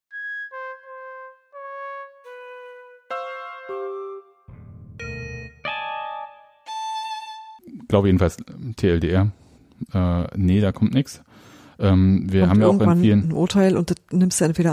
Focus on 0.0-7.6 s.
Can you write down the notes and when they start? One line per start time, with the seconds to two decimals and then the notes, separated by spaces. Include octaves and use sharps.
0.13 G#6
0.52 C5
0.86 C5
1.55 C#5
2.24 B4
3.10 C5 F5 C#6 E6
3.69 G4 D6
4.48 D#1 F2 G#2
5.00 D2 B2 A#4 A#6 D#7
5.65 D5 D#5 G#5 A5
6.67 A5